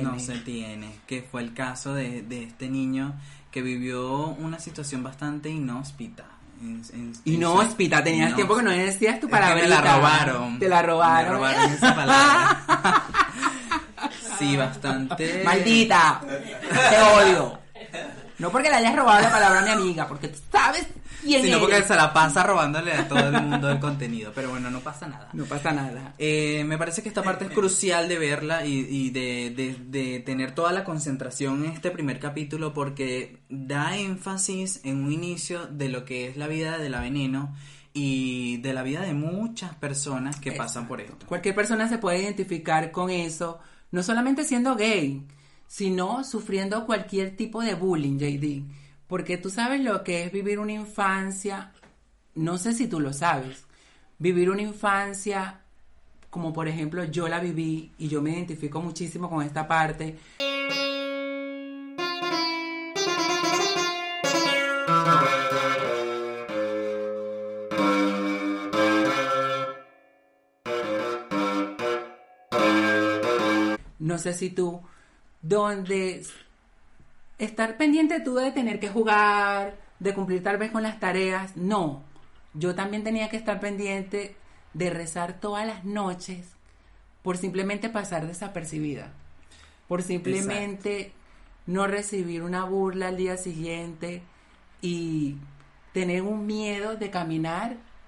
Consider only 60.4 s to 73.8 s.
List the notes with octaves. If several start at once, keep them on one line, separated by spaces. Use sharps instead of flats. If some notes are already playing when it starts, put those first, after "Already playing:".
Already playing: C#4
C#4
F4
F4
E4
G4
F4
E4
F4
E4
F4
G4
F4
C#4
E4
C#4
E3
E3
C#3
C3
C3
C3
A#2
G#2
G#2
G2
G#2
C3
A#2
G#2
A#2
G2
A#2
A#2
G#2
A#2
G#2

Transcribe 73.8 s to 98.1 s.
no sé si tú, donde estar pendiente tú de tener que jugar, de cumplir tal vez con las tareas, no. Yo también tenía que estar pendiente de rezar todas las noches por simplemente pasar desapercibida, por simplemente no recibir una burla al día siguiente y tener un miedo de caminar